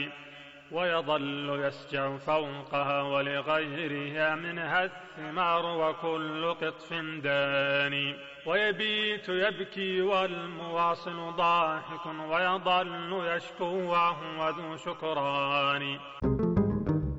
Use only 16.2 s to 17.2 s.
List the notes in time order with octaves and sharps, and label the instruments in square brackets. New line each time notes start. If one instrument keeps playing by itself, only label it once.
[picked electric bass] B1 C3 F3 G#3
F3 A3
A1 G#2 G3 G#3
D1 D#2 G#3
G2 D#3
C#2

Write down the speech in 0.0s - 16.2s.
ويظل يسجع فوقها ولغيرها منها الثمار وكل قطف داني ويبيت يبكي والمواصل ضاحك ويظل يشكو وهو ذو شكران